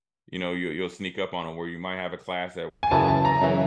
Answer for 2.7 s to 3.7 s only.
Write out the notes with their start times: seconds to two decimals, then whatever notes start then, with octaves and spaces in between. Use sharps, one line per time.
2.83 G#5
2.91 F#2 C#3 E3 A5
3.08 A5
3.25 A#5
3.41 F#2 C#3 E3